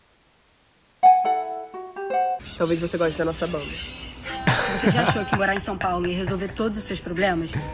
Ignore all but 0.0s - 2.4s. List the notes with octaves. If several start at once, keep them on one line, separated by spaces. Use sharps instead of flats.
F#5 G#5
E4 A4 F#5
F#4
G4
C5 F#5